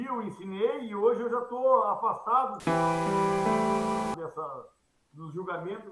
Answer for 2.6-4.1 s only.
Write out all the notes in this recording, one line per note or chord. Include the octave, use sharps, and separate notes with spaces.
E3 G4 C5 G5 B5
G3
A3